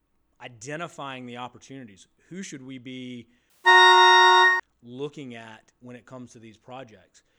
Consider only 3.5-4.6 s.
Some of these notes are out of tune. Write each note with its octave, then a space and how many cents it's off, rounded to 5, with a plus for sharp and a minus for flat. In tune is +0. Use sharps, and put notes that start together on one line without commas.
F#4 -25 F5 -10 A#5 +0